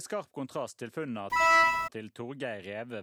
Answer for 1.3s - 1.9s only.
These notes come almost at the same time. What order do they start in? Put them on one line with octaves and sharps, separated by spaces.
B5 E6 E5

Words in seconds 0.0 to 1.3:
skarp kontrast til funnene